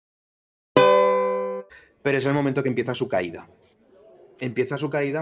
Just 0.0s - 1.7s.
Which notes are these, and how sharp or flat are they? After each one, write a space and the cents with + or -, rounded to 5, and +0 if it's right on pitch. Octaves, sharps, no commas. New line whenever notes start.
G3 -10 B4 +40 G#5 +0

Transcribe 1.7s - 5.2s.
pero es el momento que empieza su caída. Empieza su caída